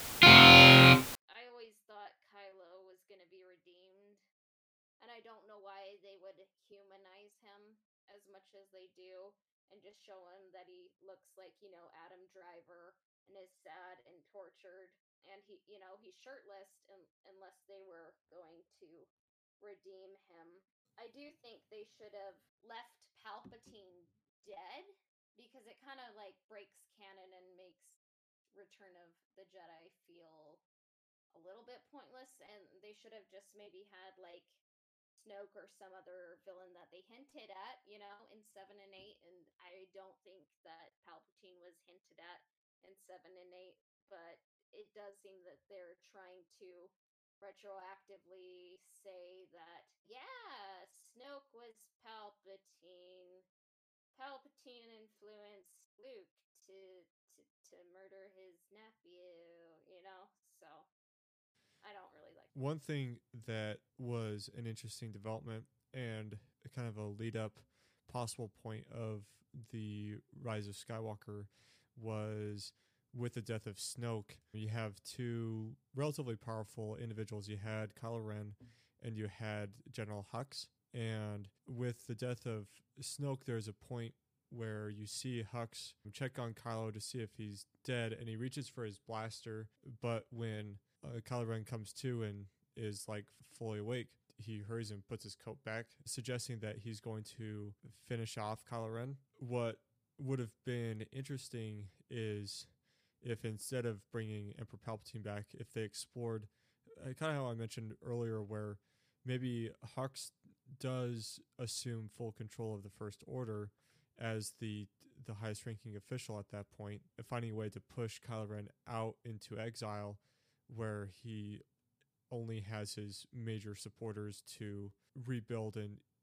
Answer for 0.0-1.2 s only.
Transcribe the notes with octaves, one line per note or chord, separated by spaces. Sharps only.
C3 F4